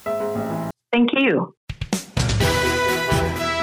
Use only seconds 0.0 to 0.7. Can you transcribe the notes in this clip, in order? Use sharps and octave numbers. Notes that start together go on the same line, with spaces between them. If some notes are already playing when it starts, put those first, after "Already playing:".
G#2 E5
G#2
A1
E3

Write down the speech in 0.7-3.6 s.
Thank you.